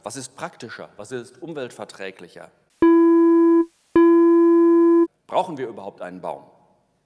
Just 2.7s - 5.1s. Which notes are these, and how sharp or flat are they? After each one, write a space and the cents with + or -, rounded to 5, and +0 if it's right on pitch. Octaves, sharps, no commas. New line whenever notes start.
E4 +25
E4 +40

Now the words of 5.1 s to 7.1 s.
Brauchen wir überhaupt einen Baum?